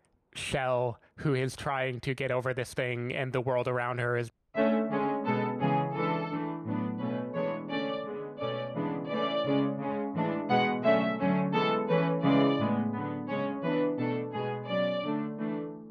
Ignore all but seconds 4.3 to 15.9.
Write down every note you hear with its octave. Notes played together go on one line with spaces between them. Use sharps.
D3 A3 C#4 E5
D3 G#3 C#4
B2 G#3 B3 A4
C#3 E3 G#3 C#4 G#4
E3 G#3 D4 A4
E3 A3 D4
A2 F#3 B3 D4
B2 A3 C#4 B4
E3 G#3 B3 D4 C#5
D3 A3 C#4 D5
D3 G#3 B3
B2 A3 C#4 D5
C#3 E3 G#3 B3 D4
E3 A3 C#4 D5
C#3 G#3 C#4
C#3 G#3 C#4
A2 E3 G#3 D4
B2 G#3 B3 F#5
D3 F#3 A3 C#4 E5
D3 F#3 A3 C#4
E3 G#3 B3 A4
E3 A3 C#4 B4
C#3 E3 G#3 D5
A2 G#3 B3
D3 F#3 B3
C#3 G#3 C#4 C#5
E3 B3 D4 B4
B2 A3 D4 A4
B2 G#3 B3 G#4
B2 F#3 C#4 D5
D3 A3 D4
E3 A3 D4